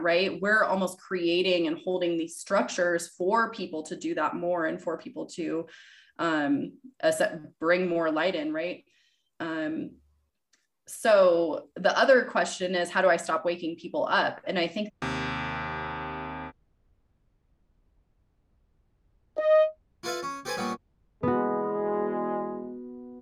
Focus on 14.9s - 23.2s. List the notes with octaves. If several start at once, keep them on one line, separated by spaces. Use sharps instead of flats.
D#2 C3
D#5
E4 F4 A4 B4 E5 F5
C#4
G4 A4 B4 C5 G#5 B5
A#2 G3 B3 C#4
E2 G#3 B3 F#4